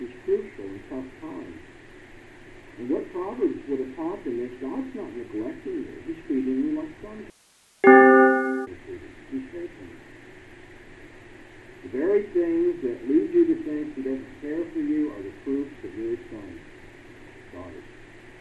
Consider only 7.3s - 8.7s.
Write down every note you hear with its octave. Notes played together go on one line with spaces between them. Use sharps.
C4 G4